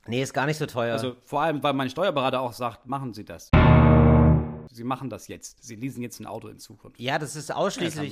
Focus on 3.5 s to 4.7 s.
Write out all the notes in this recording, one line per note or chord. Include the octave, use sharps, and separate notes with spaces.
D#2 B2 D#3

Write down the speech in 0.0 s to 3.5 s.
Nee, ist gar nicht so teuer. Also vor allem, weil mein Steuerberater auch sagt, machen Sie das.